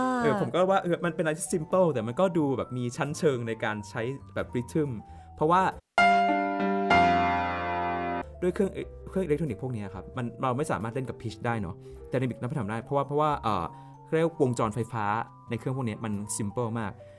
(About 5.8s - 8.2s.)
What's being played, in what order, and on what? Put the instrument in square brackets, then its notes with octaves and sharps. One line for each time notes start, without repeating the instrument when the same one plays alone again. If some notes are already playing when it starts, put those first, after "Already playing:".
[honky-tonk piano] G3 [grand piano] F5
[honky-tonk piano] D4
G3
[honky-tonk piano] F2 [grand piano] F5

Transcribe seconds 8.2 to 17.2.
ด้วยเครื่องเอ เครื่องอิเล็กทรอนิกส์พวกเนี้ยครับมันเราไม่สามารถเล่นกับ pitch ได้เนาะ แต่ในบิกนับทำได้เพราะว่าเพราะว่าเออเรียกว่าวงจรไฟฟ้า ในเครื่องพวกเนี้ยมัน simple มาก